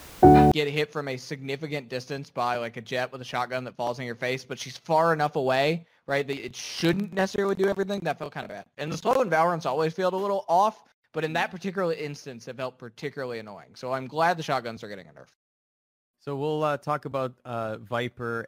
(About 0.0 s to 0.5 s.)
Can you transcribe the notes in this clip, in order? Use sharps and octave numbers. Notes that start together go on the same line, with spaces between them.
D2 D3 F#3 A3 F#5